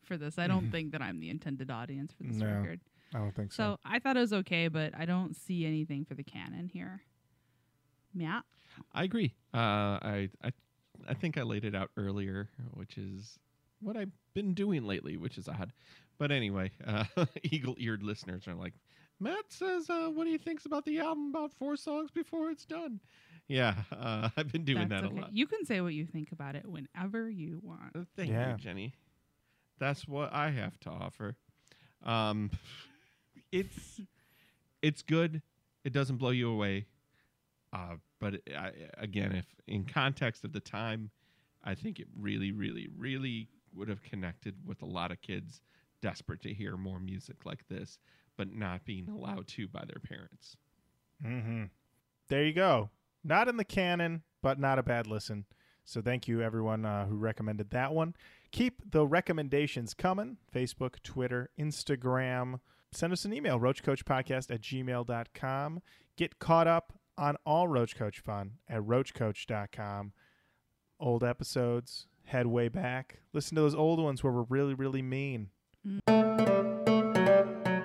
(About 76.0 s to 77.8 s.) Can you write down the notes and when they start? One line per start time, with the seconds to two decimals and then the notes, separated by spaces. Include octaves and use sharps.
76.08 A3
76.38 A3
76.46 G3
76.87 A3
77.15 F#3
77.26 G3
77.65 F#3